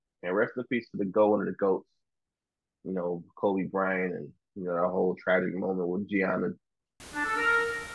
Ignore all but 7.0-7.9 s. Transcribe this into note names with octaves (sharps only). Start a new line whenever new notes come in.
D4
A4
A#4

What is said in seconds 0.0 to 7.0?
and rest in peace to the go of the goats. You know, Kobe Bryant, and you know that whole tragic moment with Gianna,